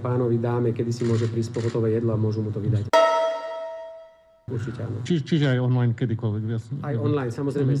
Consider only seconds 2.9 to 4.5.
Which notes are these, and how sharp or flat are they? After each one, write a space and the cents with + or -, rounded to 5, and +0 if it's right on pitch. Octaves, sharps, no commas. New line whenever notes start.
E5 -15 A#5 +0